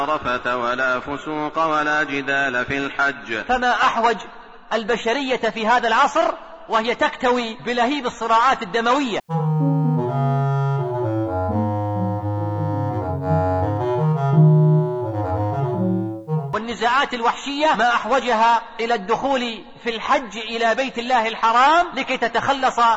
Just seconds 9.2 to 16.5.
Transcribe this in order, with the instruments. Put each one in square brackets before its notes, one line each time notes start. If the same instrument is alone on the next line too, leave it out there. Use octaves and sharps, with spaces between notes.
[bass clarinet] E3
D#3
[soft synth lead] C#4
B3
[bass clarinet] B2
C#3
B2
B2
A2
F#2
[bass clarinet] G#2 [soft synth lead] A3
[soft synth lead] F#3
[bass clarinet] G#2
[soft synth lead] E3
D#3
C#3
[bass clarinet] G#2 [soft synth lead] B2
[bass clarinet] F#2
[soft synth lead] C#3
[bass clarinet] F#2
[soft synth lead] D#3
C#3
[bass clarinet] G#2
B2
D#3
C#3
[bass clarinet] B2 [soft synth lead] D#3
[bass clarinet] A2
G#2
F#2
G#2
C#3
B2
[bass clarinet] A2 [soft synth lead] F#3
[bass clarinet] D#3
C#3